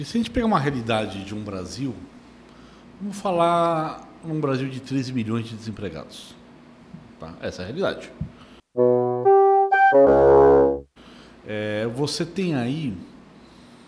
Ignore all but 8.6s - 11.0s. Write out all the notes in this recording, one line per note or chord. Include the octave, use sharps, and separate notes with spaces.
B2
G4
G5
C#3
C#2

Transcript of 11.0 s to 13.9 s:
É, você tem aí